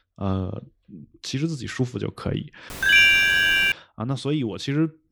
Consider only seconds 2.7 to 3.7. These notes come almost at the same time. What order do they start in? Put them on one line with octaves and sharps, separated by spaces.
G6 G#6 F#7 D7 F7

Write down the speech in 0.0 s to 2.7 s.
呃，其实自己舒服就可以